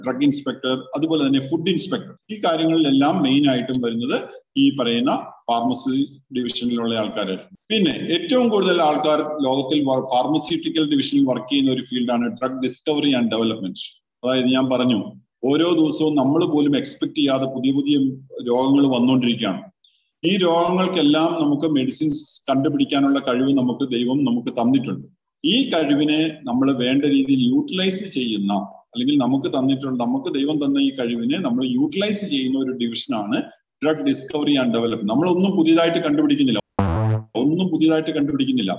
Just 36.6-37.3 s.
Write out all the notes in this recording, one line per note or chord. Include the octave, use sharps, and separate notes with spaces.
G2
E2
A2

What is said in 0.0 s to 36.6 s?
ഡ്രഗ് ഇൻസ്പെക്ടർ അതുപോലെ തന്നെ ഫുഡ് ഇൻസ്പെക്ടർ ഈ കാര്യങ്ങളിലെല്ലാം മെയിൻ ആയിട്ടും വരുന്നത് ഈ പറയുന്ന ഫാർമസി ഡിവിഷനിലുള്ള ആൾക്കാർ പിന്നെ ഏറ്റവും കൂടുതൽ ആൾക്കാർ ലോകത്തിൽ ഫാർമസ്യൂട്ടിക്കൽ ഡിവിഷനിൽ വർക്ക് ചെയ്യുന്ന ഒരു ഫീൽഡാണ് ഡ്രഗ് ഡിസ്കവറി ആൻഡ് ഡെവലപ്മെന്റ് അതായത് ഞാൻ പറഞ്ഞു ഓരോ ദിവസവും നമ്മൾ പോലും എക്സ്പെക്ട് ചെയ്യാതെ പുതിയ പുതിയ രോഗങ്ങൾ വന്നുകൊണ്ടിരിക്കുകയാണ്. ഈ രോഗങ്ങൾക്കെല്ലാം നമുക്ക് മെഡിസിൻസ് കണ്ടുപിടിക്കാനുള്ള കഴിവ് നമുക്ക് ദൈവം നമുക്ക് തന്നിട്ടുണ്ട്. ഈ കഴിവിനെ നമ്മൾ വേണ്ട രീതിയിൽ യൂട്ടിലൈസ് ചെയ്യുന്ന അല്ലെങ്കിൽ നമുക്ക് തന്നിട്ടുള്ള നമുക്ക് ദൈവം തന്ന ഈ കഴിവിനെ നമ്മൾ യൂട്ടിലൈസ് ചെയ്യുന്ന ഒരു ഡിവിഷനാണ് ഡ്രഗ് ഡിസ്കവറി ആൻഡ് ഡെവലപ്മെന്റ് നമ്മളൊന്നും പുതിയതായിട്ട് കണ്ടുപിടിക്കുന്നില്ല.